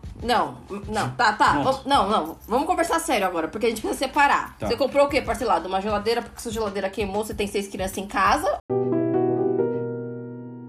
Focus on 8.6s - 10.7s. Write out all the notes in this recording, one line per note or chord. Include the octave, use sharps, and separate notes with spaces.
B2 G4
B2
E4
B2
B2 F#4
B2
G4
B2
B2 A#4
B2